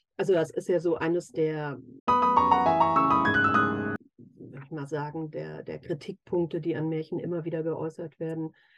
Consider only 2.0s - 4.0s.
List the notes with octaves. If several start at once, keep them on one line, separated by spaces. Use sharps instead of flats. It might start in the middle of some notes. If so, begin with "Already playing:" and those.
B3 B5 D#6
B5 D#6
F#2 A#5 C#6
F#5 A#5
E3 E5 G#5
A#5 C#6
C#3 C#6 E6
B5 D#6
G#2 G#6
F#6
E6
G#2 D#6 F#6